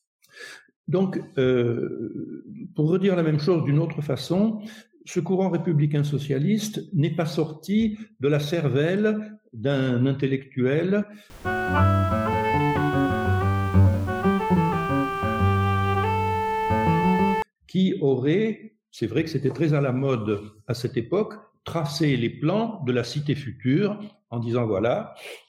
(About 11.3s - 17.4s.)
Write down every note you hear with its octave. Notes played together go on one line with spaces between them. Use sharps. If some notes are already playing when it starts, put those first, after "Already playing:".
A2 F#4
F#2
D4
G2 E4
A2 E4
A4
A2
A4
D3
A4
D3 F#4
C#3
A2
G2
G2 G4
G2
A2
G2
A2 F#4
G3 G4
A4
F#3
E3 A4
E3 G4
C#3
A2
G2
G4
A4
A2
E3
F#3
G3